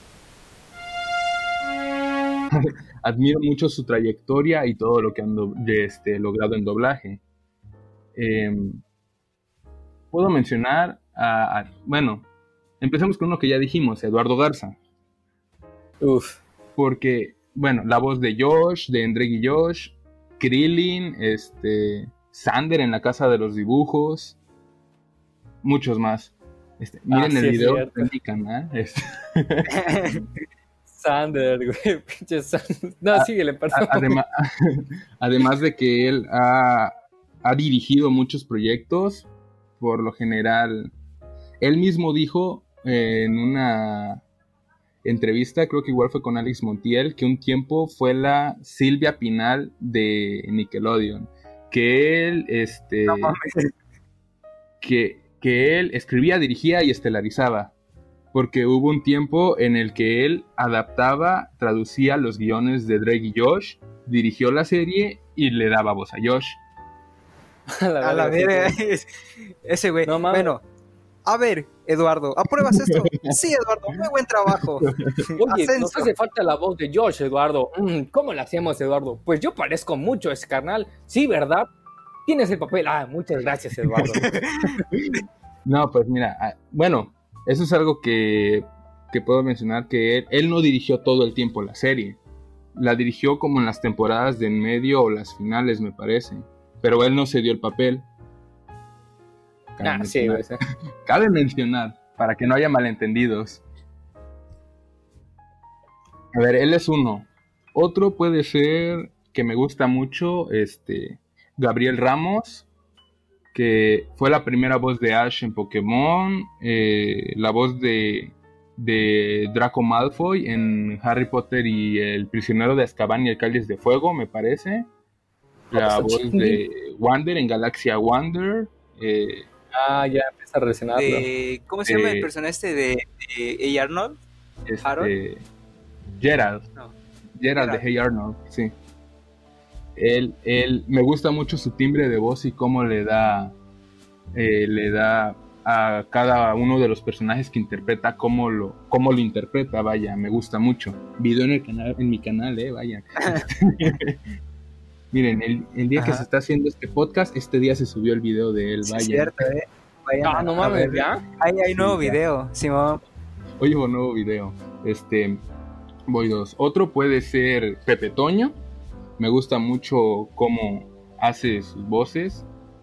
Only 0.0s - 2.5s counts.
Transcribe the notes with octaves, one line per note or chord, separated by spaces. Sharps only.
F5
C#4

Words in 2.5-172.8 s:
admiro mucho su trayectoria y todo lo que han este, logrado en doblaje. Em, puedo mencionar a, a, Bueno, empecemos con uno que ya dijimos, Eduardo Garza. Uf. Porque bueno, la voz de Josh, de Endreg y Josh, Krillin, este, Sander en la casa de los dibujos, muchos más. Este, miren ah, el video de mi canal. Este. Sander, güey, pinche Sander. No, ah, síguele, perdón. Además, además de que él ha, ha dirigido muchos proyectos, por lo general, él mismo dijo en una entrevista, creo que igual fue con Alex Montiel, que un tiempo fue la Silvia Pinal de Nickelodeon. Que él, este. que, que él escribía, dirigía y estelarizaba. Porque hubo un tiempo en el que él adaptaba, traducía los guiones de Drake y Josh, dirigió la serie y le daba voz a Josh. a la, a la ese güey. No, bueno, a ver, Eduardo, ¿apruebas esto? sí, Eduardo, muy buen trabajo. Oye, nos hace falta la voz de Josh, Eduardo. Mm, ¿Cómo la hacemos, Eduardo? Pues yo parezco mucho ese carnal. Sí, ¿verdad? Tienes el papel. Ah, muchas gracias, Eduardo. no, pues mira, ah, bueno, eso es algo que, que puedo mencionar, que él, él no dirigió todo el tiempo la serie. La dirigió como en las temporadas de en medio o las finales, me parece. Pero él no se dio el papel Cabe, ah, mencionar, sí, cabe mencionar, para que no haya malentendidos. A ver, él es uno. Otro puede ser que me gusta mucho, este, Gabriel Ramos. que fue la primera voz de Ash en Pokémon, eh, la voz de, de Draco Malfoy en Harry Potter y el prisionero de Azkaban y el Cáliz de Fuego, me parece. La voz de Wander en Galaxia Wander. eh, Ah, ya empieza a relacionarlo. De, ¿Cómo se llama Eh, el personaje este de, de A. Arnold? este, ¿Harold? Gerald. No. Gerald de. Hey Arnold, sí. Él, él, me gusta mucho su timbre de voz y cómo le da, eh, le da a cada uno de los personajes que interpreta, cómo lo, cómo lo interpreta, vaya, me gusta mucho. Video en el canal, en mi canal, eh, vaya. Miren, el, el día que se está haciendo este podcast, este día se subió el video de él, Sí, vaya. es cierto, ¿eh? Vayan Ah, no mames. ¿ya? Hay, hay Sí, nuevo ya. video, Simón. Oye, un nuevo video. Este, voy dos. Otro puede ser Pepe Toño. Me gusta mucho cómo hace sus voces.